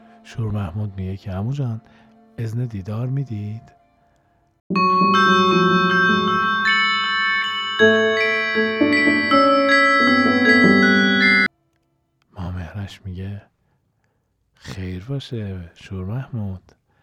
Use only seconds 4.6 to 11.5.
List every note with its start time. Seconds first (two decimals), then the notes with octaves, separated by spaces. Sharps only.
4.70 G3
4.76 F#3 C#6
5.01 G3
5.14 E6 G6
5.26 F#3
5.51 F3 C#6
5.70 F#3
5.90 E6 G6
6.08 G#3
6.28 E6
6.65 A6 C#7 F#7
7.04 E6
7.42 A6 C#7 F#7
7.79 A3 G#6
8.17 B6 D7
8.55 A3 G#6
8.81 D4
8.93 B6 D7
9.06 D4
9.31 C#4 E6
9.69 G#6 B6
10.00 B3
10.07 C4 E6
10.26 B3
10.45 A3 G#6 B6
10.64 G3
10.83 F#6
11.21 A6 C7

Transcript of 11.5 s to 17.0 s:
مامهرش میگه خیر باشه شور محمود.